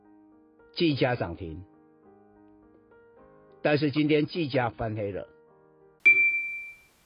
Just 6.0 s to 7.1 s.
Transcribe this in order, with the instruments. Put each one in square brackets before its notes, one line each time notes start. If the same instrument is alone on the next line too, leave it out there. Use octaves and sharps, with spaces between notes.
[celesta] D7